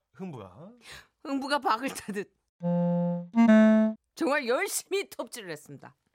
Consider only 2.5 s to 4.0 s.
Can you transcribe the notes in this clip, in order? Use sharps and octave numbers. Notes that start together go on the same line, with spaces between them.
F3
A#3
A3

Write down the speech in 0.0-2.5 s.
흥부가 흥부가 박을 타듯